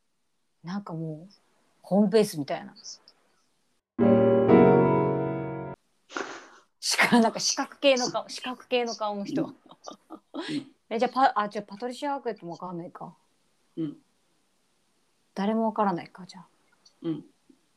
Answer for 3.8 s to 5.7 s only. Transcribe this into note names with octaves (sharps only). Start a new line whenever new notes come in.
A#2 G3 C#4
C#3 F#3 B3 E4 A#4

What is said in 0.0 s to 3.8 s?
なんかもうホームベースみたいな。